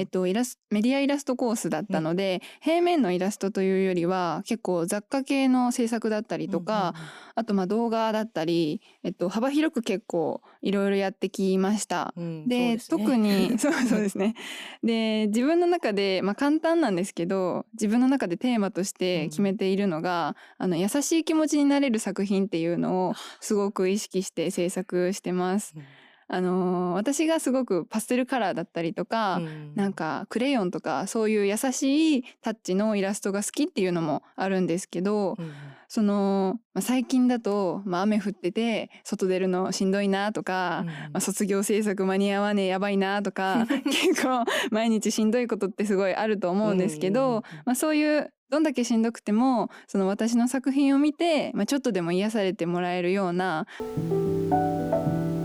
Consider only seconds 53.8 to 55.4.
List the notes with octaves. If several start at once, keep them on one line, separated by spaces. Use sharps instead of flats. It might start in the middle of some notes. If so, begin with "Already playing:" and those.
Already playing: B3 A4
E3
G4
G2
D4 F#5
B3
E5
E3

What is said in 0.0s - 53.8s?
えっと、イラスメディアイラストコースだったので、平面のイラストというよりは結構雑貨系の制作だったりとか、あとまあ動画だったり、えっと、幅広く結構いろいろやってきました。うんうんうんでね。特に そうそうですね。で自分の中で、まあ、簡単なんですけど自分の中でテーマとして決めているのが、あの優しい気持ちになれる作品っていうのをすごく意識して制作してます。うん。あのー私がすごくパステルカラーだったりとか、うん。なんかクレヨンとかそういう優しいタッチのイラストが好きっていうのもあるんですけど、うんうん。その、まあ、最近だと、まあ、雨降ってて外出るのしんどいなとか、まあ、卒業制作間に合わねえやばいなとか 結構毎日しんどいことってすごいあると思うんですけど、うんうんうん。まあ、そういうどんだけしんどくてもその私の作品を見て、まあ、ちょっとでも癒されてもらえるような